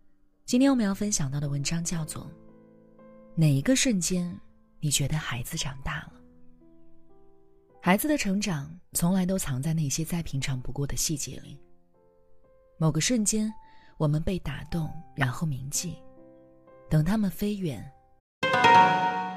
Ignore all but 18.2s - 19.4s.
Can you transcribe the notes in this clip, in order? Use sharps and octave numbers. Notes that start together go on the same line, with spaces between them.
C5
B3
A#4
F#3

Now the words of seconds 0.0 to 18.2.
今天我们要分享到的文章叫做《哪一个瞬间你觉得孩子长大了》。孩子的成长从来都藏在那些再平常不过的细节里。某个瞬间，我们被打动，然后铭记，等他们飞远，